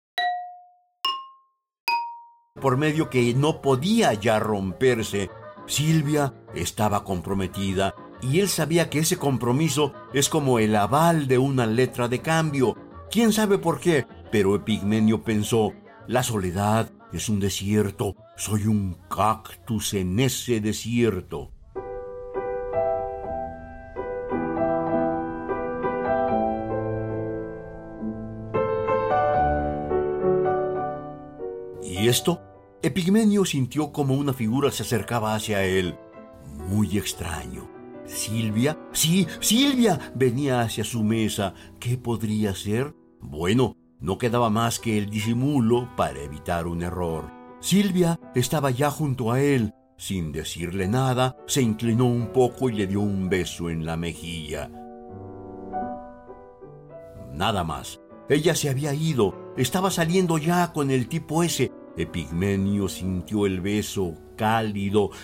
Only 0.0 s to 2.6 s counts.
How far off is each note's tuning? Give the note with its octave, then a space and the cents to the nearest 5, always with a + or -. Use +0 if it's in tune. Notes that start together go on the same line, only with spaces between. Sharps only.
F5 +45
C6 +40
A#5 +15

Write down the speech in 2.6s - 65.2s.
por medio que no podía ya romperse. Silvia estaba comprometida y él sabía que ese compromiso es como el aval de una letra de cambio. ¿Quién sabe por qué? Pero Epigmenio pensó, la soledad es un desierto, soy un cactus en ese desierto. ¿Y esto? Epigmenio sintió como una figura se acercaba hacia él. Muy extraño. Silvia, sí, Silvia, venía hacia su mesa. ¿Qué podría ser? Bueno, no quedaba más que el disimulo para evitar un error. Silvia estaba ya junto a él. Sin decirle nada, se inclinó un poco y le dio un beso en la mejilla. Nada más. Ella se había ido. Estaba saliendo ya con el tipo ese. Epigmenio sintió el beso cálido,